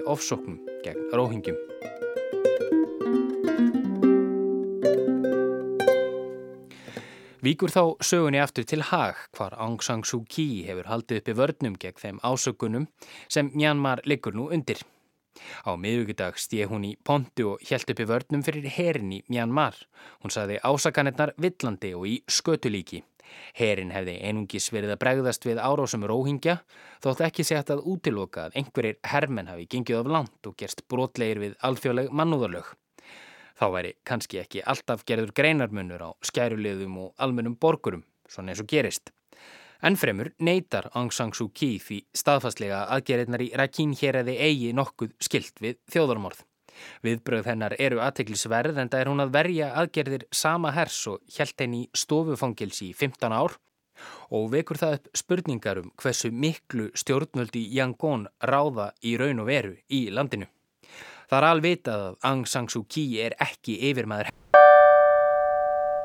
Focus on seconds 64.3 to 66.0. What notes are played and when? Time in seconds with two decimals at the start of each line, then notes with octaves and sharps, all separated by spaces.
64.54 D5 F#5 D6 G6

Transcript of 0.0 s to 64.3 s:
ofsóknum gegn róhingjum. Víkur þá sögunni aftur til Haag hvar Aung San Suu Kyi hefur haldið uppi vörnum gegn þeim ásökunum sem Myanmar liggur nú undir. Á miðugudag stíð hún í pontu og hjælt uppi vörnum fyrir herin í Myanmar. Hún saði ásakanirnar villandi og í skötulíki. Herin hefði einungis verið að bregðast við árásum róhingja þótt ekki segt að útiloka að einhverjir hermenn hafi gengið af land og gerst brotlegir við alþjóðleg mannúðarlög. Þá væri kannski ekki alltaf gerður greinarmunur á skærulegðum og almennum borgurum, svona eins og gerist. Ennfremur neytar Aung San Suu Kyi því staðfastlega aðgerðnar í Rakin hér eða eigi nokkuð skilt við þjóðarmorð. Viðbröð hennar eru aðteglisverð en það er hún að verja aðgerðir sama hers og hjælt henni í stofufangilsi í 15 ár og vekur það upp spurningar um hversu miklu stjórnvöldi Yangon ráða í raun og veru í landinu. Það er alvitað að Aung San Suu Kyi er ekki yfirmaður